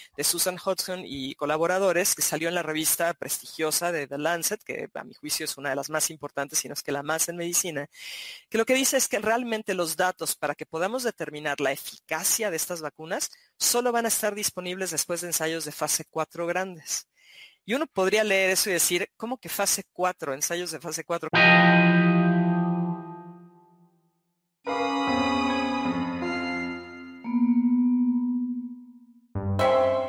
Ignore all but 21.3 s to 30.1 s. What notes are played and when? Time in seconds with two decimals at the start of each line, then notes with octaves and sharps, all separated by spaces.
21.33 E3 F3 G4 D#5
24.67 C#4 A#4 B4 F5 B5 D6 D#6
25.07 E2 C4 C#5
25.46 C4 C#6 G#6
25.85 F2
26.22 F4 F6 C7
27.24 A#3 B3
29.35 G2
29.59 C4 C#4 C5 E5 C6